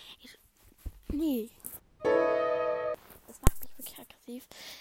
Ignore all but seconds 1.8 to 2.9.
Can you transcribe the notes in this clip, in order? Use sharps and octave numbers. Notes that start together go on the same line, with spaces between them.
E4 A4 B4 C#5 D#5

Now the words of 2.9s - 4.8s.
Das macht mich wirklich aggressiv.